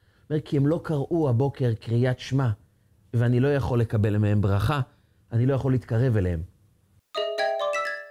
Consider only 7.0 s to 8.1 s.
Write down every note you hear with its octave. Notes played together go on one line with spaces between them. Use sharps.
G#4 D#5 E5 D#6
G#4 D#5 E5 G5 G#6
D5 C6 D6
E6 B6 E7
G#6 A6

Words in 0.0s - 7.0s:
אומר, כי הם לא קראו הבוקר קריאת שמע, ואני לא יכול לקבל מהם ברכה, אני לא יכול להתקרב אליהם.